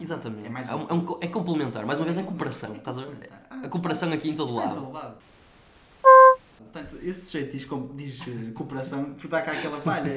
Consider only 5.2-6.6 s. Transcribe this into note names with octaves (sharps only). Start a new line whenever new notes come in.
C5